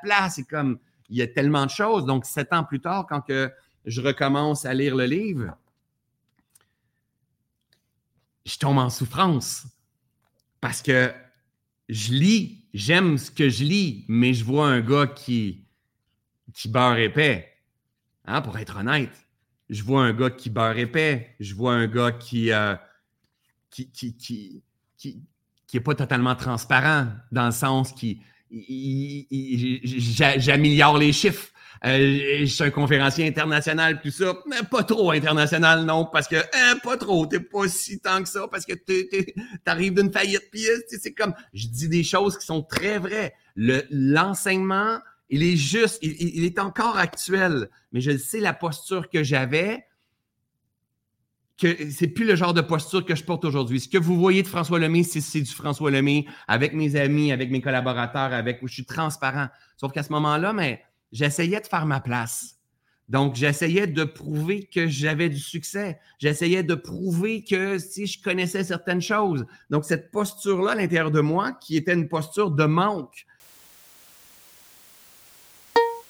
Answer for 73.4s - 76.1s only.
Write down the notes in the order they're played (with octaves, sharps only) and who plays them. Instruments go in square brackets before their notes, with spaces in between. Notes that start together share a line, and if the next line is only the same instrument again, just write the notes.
[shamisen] A#4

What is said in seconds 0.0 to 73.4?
place. C'est comme il y a tellement de choses. Donc, sept ans plus tard, quand je recommence à lire le livre, je tombe en souffrance parce que je lis, j'aime ce que je lis, mais je vois un gars qui, qui beurre épais. Hein, pour être honnête, je vois un gars qui beurre épais. Je vois un gars qui, euh, qui, qui, qui, qui, qui est pas totalement transparent dans le sens qui j'améliore les chiffres. Euh, je suis un conférencier international, tout ça. Mais pas trop international, non, parce que hein, pas trop, t'es pas si tant que ça, parce que t'arrives d'une faillite, puis euh, c'est comme, je dis des choses qui sont très vraies. L'enseignement, il est juste, il, il, est encore actuel, mais je sais la posture que j'avais, que c'est plus le genre de posture que je porte aujourd'hui. Ce que vous voyez de François Lemay, c'est du François Lemay avec mes amis, avec mes collaborateurs, avec où je suis transparent. Sauf qu'à ce moment-là, mais j'essayais de faire ma place. Donc, j'essayais de prouver que j'avais du succès. J'essayais de prouver que si je connaissais certaines choses. Donc, cette posture-là à l'intérieur de moi, qui était une posture de manque,